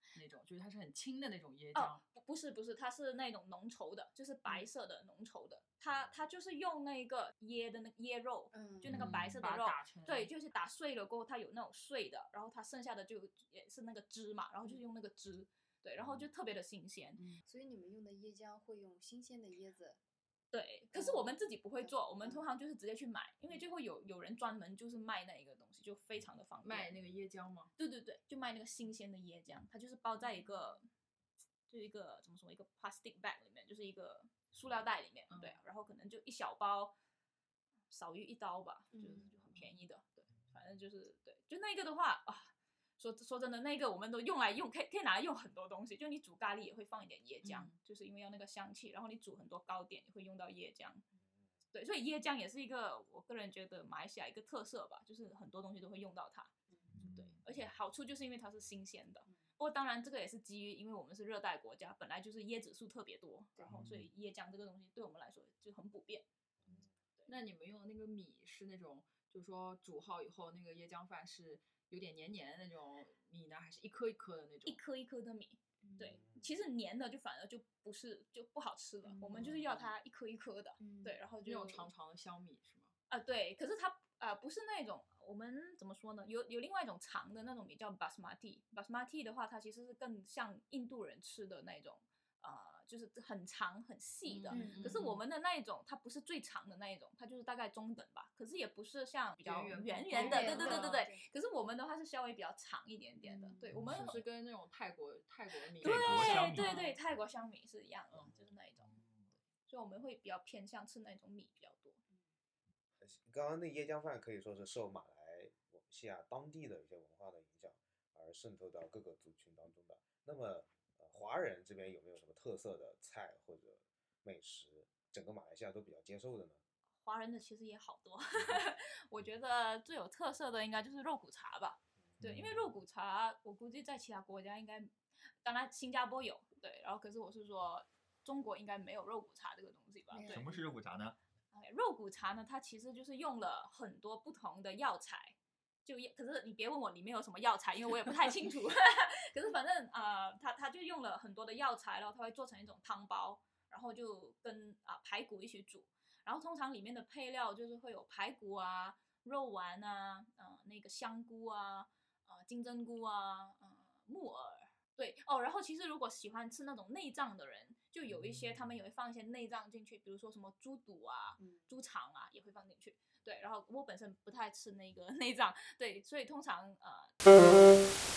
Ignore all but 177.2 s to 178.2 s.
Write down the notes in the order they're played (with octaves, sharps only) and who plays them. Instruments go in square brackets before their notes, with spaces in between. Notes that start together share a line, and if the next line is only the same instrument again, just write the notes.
[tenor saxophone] G3
F3
G3